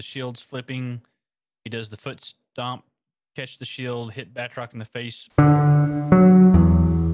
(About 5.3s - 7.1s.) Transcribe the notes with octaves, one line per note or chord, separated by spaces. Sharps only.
D3
F#3
E2